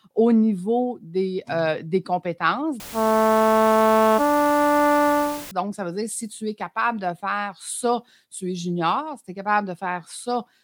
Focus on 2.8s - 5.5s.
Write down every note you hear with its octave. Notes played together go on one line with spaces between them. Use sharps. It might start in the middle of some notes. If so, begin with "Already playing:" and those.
A3
D4